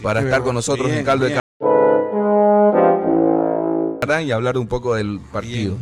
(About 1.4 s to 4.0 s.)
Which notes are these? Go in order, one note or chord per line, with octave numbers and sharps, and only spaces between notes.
G#1 G#2 C#3 A4 B4
G#3
F3 B3 C4 D4 F4 G4
A1